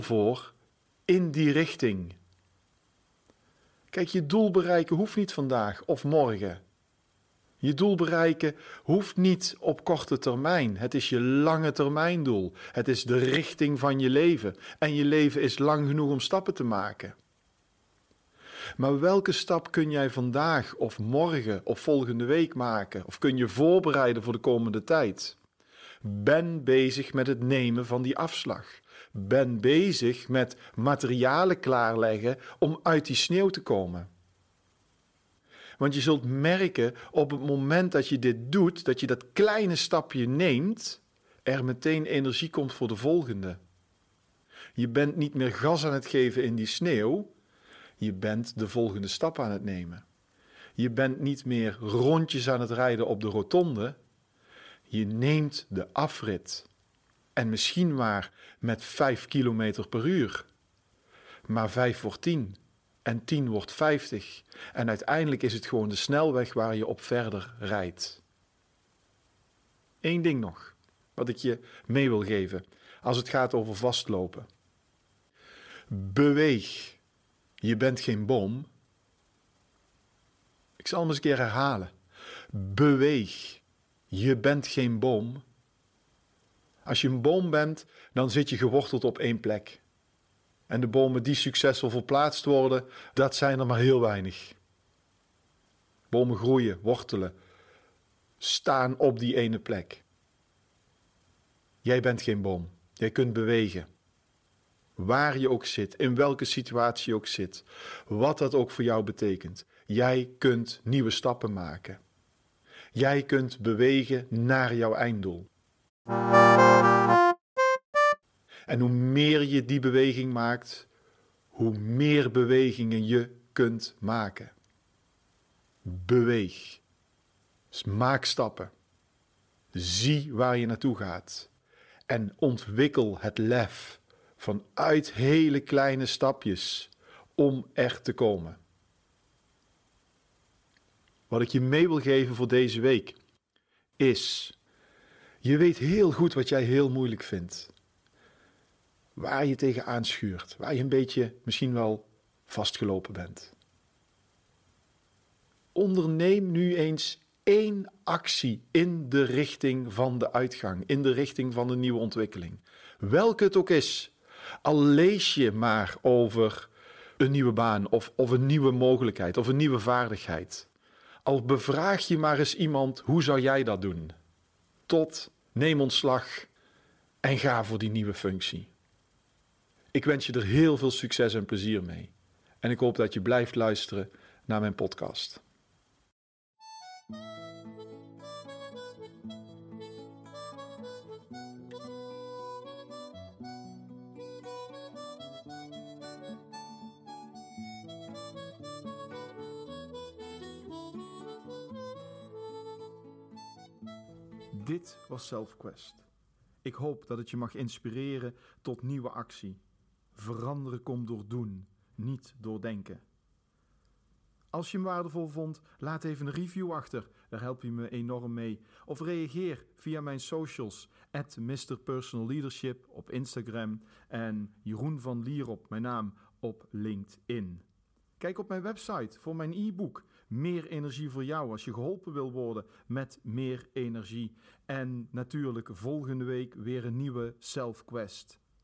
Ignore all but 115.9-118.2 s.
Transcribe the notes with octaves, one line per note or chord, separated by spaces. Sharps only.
A#2 G3
D5
C5
G4
F4
C5
D5